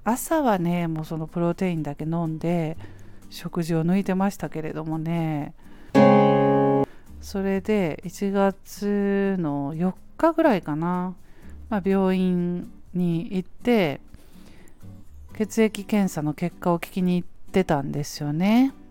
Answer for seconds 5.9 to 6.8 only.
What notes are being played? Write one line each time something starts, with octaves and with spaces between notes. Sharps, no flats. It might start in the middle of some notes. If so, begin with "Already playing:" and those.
C#3 G#3 C4 C#4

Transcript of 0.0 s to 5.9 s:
朝はねもうそのプロテインだけ飲んで食事を抜いてましたけれどもね。